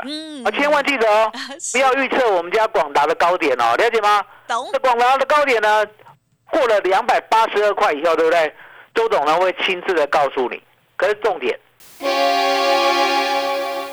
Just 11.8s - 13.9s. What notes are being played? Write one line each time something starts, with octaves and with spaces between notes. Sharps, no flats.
C#4 F4 G4 C#5 F5 G#5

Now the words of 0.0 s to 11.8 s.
嗯啊，千万记得哦，不要预测我们家广达的高点哦，了解吗？懂这广达的高点呢，过了两百八十二块以后，对不对？周总呢会亲自的告诉你。可是重点，